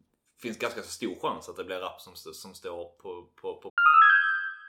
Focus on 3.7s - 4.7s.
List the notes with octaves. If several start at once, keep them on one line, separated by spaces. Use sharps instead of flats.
F6
D#6
E6
G#6
G6